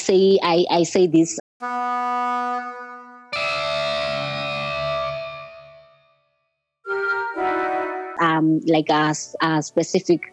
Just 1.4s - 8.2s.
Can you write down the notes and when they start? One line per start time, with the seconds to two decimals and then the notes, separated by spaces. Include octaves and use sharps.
1.62 B3
3.33 D5 E5
6.85 G4 A#4 F6
7.35 D#4 E4 F#4 D5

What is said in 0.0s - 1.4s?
say I I say this